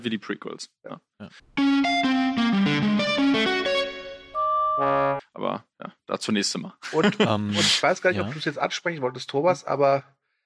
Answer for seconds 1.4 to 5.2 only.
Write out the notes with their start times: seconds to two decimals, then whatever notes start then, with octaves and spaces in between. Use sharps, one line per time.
1.58 C#4
1.85 F5
2.04 C4
2.38 A#3
2.53 G3
2.66 D3
2.82 G#3
2.99 D5
3.18 C#4
3.34 A3
3.46 F#4
3.66 C#5
4.34 D#5 D6
4.79 C#3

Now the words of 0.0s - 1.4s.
wie die Prequels. Ja. Ja.